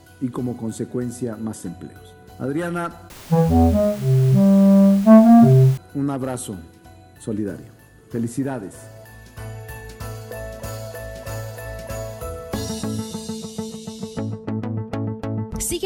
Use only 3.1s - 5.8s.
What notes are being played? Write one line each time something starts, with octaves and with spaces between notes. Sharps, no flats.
E3
E2
G#3
C3
G3
A3
A#3
C3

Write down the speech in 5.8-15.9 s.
un abrazo solidario. Felicidades.